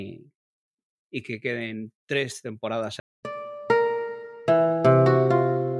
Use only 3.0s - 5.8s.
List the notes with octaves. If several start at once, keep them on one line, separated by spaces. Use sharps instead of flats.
D5
A#4
E3
C3
F#4
F4